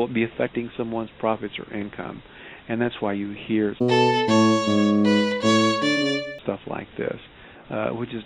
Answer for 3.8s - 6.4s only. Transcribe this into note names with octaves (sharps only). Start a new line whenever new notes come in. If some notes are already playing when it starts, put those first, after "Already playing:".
Already playing: B2
A4
A2 C#5
G#2
B4
A2 C#5
D3 D5
D3
C#3